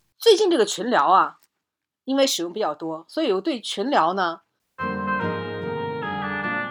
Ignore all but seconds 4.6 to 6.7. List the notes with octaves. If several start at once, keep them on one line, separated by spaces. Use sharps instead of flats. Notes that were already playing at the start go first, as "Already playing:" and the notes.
F2 D3 G3 A#3 D4 C5
C5
G#2 F3 A#3 D#4 G#4 A#4
D2 C3 D#3
F2 D3 G3 G#4
D4
A#2 G#3 C4 D4 F4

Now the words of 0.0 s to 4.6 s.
最近这个群聊啊，因为使用比较多，所以我对群聊呢，